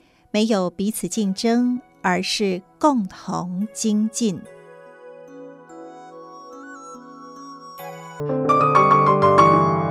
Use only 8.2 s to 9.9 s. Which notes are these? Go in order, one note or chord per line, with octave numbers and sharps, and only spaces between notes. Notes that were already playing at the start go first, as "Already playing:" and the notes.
Already playing: D3
C4
D3 D6
D3 D#6
G3 C#6
D3 C#6
G3 C6
G2 C6
E3 C#6
E3